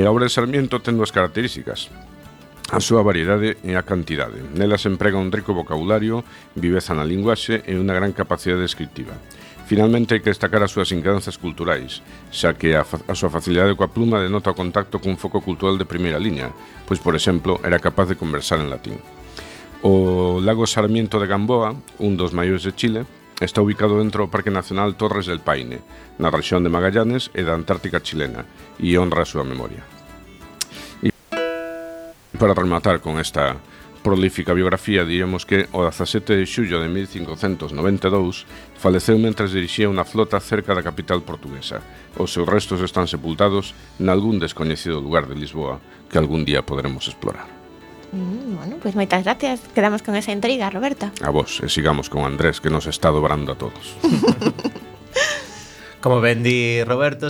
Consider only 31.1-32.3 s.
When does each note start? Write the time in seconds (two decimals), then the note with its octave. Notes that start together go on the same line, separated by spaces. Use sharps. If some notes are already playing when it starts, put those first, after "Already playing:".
31.32 E4 B4